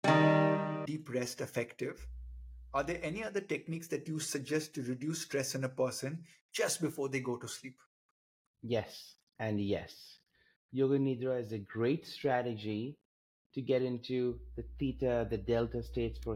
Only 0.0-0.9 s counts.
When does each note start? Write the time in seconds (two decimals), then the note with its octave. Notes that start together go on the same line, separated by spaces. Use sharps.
0.04 D#3 G3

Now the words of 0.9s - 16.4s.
deep rest, effective? Are there any other techniques that you suggest to reduce stress in a person just before they go to sleep? Yes, and yes. Yoga Nidra is a great strategy to get into the theta, the delta states for